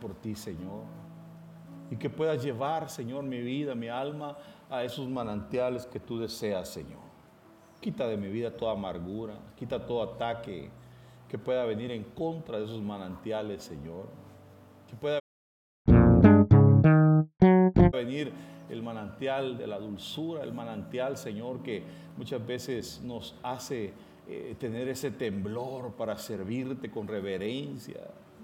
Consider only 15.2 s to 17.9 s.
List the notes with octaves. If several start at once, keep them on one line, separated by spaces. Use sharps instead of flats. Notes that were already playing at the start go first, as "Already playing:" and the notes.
B1 F2 A#2
G2 G#3 D4
G#2 C#3
D#3
F#3
G1 B2 F3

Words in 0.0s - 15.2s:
por ti, Señor y que puedas llevar, Señor, mi vida, mi alma a esos manantiales que tú deseas, Señor. Quita de mi vida toda amargura, quita todo ataque que pueda venir en contra de esos manantiales, Señor. Que pueda